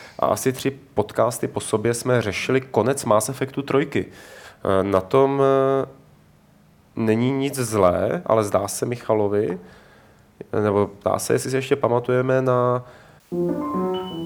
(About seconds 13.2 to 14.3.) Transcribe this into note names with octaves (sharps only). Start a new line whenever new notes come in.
F3
D4
C6
F#3
F#7
E3